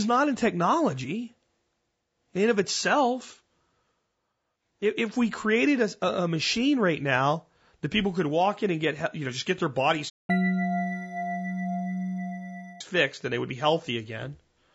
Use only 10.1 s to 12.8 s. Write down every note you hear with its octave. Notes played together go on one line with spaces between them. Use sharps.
F#3 F5 B6